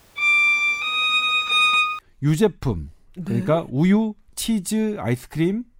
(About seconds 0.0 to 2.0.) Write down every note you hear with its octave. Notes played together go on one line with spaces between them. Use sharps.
D6
D#6
D#6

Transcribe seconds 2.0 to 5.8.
유제품 그러니까 네. 우유, 치즈, 아이스크림